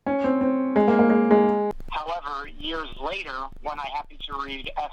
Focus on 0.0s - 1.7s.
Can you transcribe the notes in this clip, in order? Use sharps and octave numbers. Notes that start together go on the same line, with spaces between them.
C#4
C4
C4
G#3
A#3
A#3
G#3
G#3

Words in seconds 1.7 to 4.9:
However, years later, when I happened to read F.